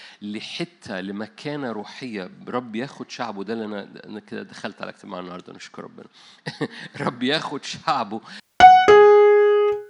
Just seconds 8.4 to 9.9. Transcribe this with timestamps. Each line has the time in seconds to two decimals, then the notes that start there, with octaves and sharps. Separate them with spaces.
8.60 F#5
8.88 G#4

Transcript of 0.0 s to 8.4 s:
لحتة لمكانة روحية. رب ياخد شعبه ده اللي أنا أنا كده دخلت على اجتماع النهاردة نشكر ربنا. رب ياخد شعبه